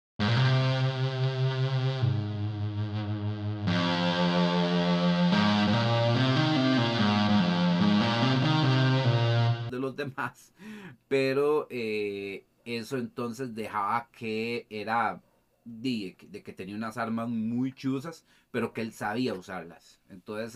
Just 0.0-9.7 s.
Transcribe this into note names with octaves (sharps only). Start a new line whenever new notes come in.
G#2
A#2
C3
G#2
F2
G#2
G#2
A#2
C3
D#3
C3
A#2
G#2
G#2
F2
G#2
A#2
C3
C3
D#3
C3
A#2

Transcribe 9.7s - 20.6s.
de los demás, pero eh, eso entonces dejaba que era de, de, que tenía unas armas muy chuzas, pero que él sabía usarlas. Entonces